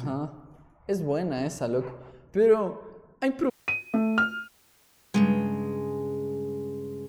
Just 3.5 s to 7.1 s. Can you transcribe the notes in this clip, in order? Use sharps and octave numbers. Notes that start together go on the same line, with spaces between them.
D#7
A3
F6
G2 C#3 G#3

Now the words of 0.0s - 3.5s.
Ajá. Es buena esa, loco. Pero ahí,